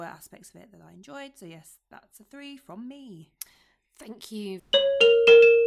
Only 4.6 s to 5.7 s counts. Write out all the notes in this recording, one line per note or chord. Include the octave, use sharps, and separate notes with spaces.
C#5 F#7
A#4 F7
A#4 E7
E7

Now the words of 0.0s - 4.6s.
aspects of it that I enjoyed. So yes, that's a three from me. Thank you